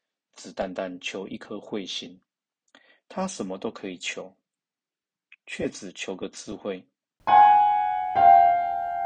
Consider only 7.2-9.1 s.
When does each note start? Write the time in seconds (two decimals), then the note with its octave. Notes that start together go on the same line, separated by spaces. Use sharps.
7.27 F#5 G#5
8.16 F5 G5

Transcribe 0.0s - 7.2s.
只单单求一颗慧心。他什么都可以求。却只求个智慧，